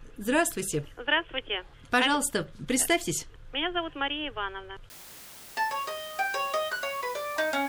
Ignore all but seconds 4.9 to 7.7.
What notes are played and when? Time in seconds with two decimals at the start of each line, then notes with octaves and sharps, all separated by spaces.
5.57 A5
5.71 C#5
5.87 D#5
6.19 G5
6.34 C#5
6.54 D#5
6.72 F#6
6.83 C#5
7.03 B4
7.15 D5
7.38 D#4
7.53 C#4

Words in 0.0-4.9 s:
Здравствуйте. Здравствуйте. Пожалуйста, представьтесь. Меня зовут Мария Ивановна.